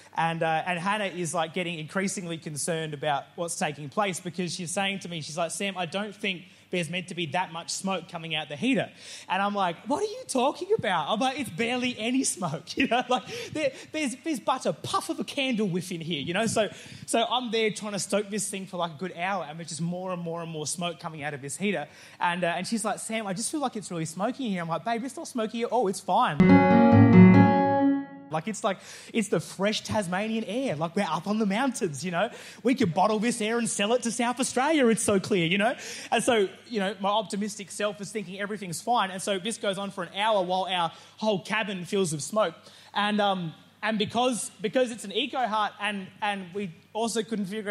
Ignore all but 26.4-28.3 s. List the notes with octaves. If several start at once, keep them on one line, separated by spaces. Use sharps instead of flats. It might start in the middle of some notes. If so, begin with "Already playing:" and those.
Already playing: F#3
C#4
A#3
A2
F#3
C#4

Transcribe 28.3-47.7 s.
Like, it's like, it's the fresh Tasmanian air. Like, we're up on the mountains, you know. We could bottle this air and sell it to South Australia. It's so clear, you know. And so, you know, my optimistic self is thinking every everything's fine. And so this goes on for an hour while our whole cabin fills with smoke. And, um, and because, because it's an eco hut and, and we also couldn't figure